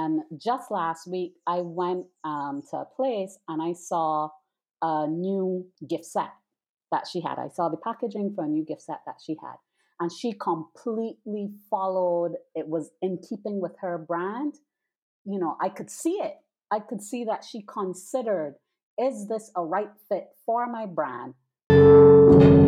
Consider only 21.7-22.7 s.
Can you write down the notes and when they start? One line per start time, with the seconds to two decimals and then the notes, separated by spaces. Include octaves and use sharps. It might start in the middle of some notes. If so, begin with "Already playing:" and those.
Already playing: F#2 C#3 G#3 A4
22.28 G#1 F#2 C#3 F#3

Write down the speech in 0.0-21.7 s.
And just last week, I went um, to a place and I saw a new gift set that she had. I saw the packaging for a new gift set that she had. And she completely followed, it was in keeping with her brand. You know, I could see it. I could see that she considered, is this a right fit for my brand?